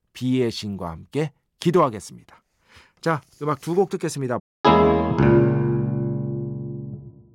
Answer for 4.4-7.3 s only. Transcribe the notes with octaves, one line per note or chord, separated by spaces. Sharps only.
E2 G#3 A#3 C#4 E4 G#4
C#2 A#2